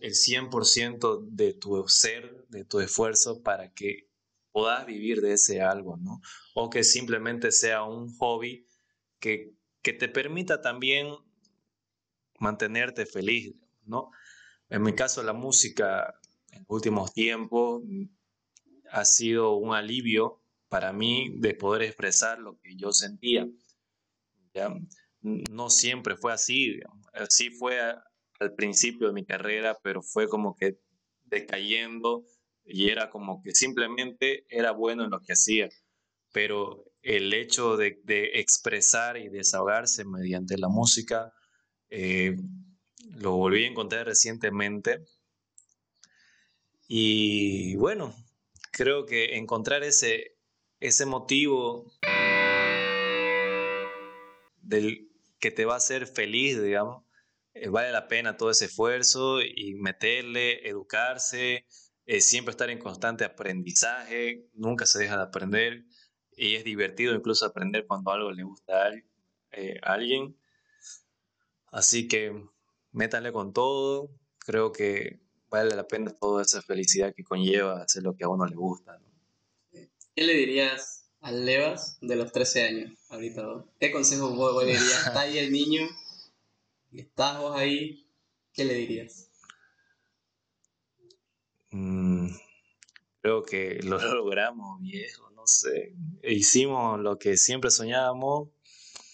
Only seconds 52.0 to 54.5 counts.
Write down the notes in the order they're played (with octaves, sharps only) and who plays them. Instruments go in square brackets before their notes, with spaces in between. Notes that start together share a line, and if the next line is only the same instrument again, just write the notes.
[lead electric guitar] B4 D5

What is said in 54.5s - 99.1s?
del que te va a hacer feliz, digamos, eh, vale la pena todo ese esfuerzo y meterle, educarse, eh, siempre estar en constante aprendizaje, nunca se deja de aprender y es divertido incluso aprender cuando algo le gusta a, eh, alguien. Así que métanle con todo, creo que vale la pena toda esa felicidad que conlleva hacer lo que a uno le gusta. ¿Qué le dirías al Levas de los 13 años ahorita? ¿Qué consejo vos, le dirías? Está ahí el niño estás vos ahí, ¿qué le dirías? Mm, creo que lo logramos, viejo, no sé. Hicimos lo que siempre soñábamos